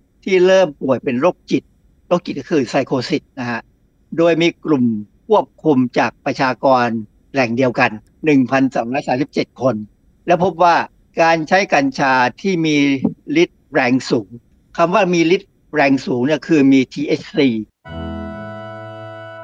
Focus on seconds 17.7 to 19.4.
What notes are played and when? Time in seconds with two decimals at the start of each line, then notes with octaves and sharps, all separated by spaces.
17.85 E2 G#3 E5 F#5 B5
18.32 A2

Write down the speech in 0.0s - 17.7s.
ที่เริ่มป่วยเป็นโรคจิตโรคจิตก็คือไซโคซิสนะฮะโดยมีกลุ่มควบคุมจากประชากรแหล่งเดียวกัน 1,237 คน และพบว่าการใช้กัญชาที่มีฤทธิ์ แรงสูง คำว่ามีฤทธิ์แรงสูงเนี่ยคือมี THC